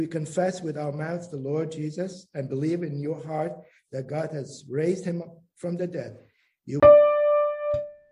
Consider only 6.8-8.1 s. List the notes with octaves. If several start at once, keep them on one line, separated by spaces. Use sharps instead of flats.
D5